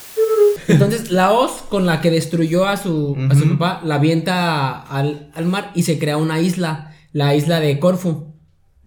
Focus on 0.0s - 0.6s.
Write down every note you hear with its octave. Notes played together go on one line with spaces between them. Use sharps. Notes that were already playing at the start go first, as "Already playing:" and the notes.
A4
A4
G#4